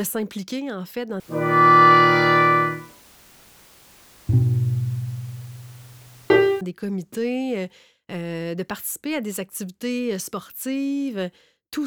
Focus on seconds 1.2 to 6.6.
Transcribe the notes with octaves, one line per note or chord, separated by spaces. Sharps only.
A#2 D#3 B4 D5
G#2 B2 C4
G4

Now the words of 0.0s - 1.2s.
s'impliquer en fait dans